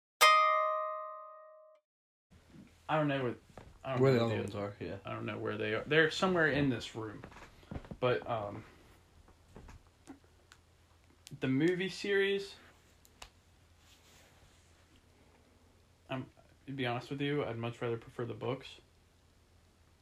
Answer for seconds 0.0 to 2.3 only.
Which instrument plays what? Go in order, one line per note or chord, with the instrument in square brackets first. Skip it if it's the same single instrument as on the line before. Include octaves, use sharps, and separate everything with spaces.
[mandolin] D5 D#5 C6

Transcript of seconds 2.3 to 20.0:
I don't know what I don't Where know the other ones are, yeah. I don't know where they are. They're somewhere in this room. But um the movie series um to be honest with you, I'd much rather prefer the books.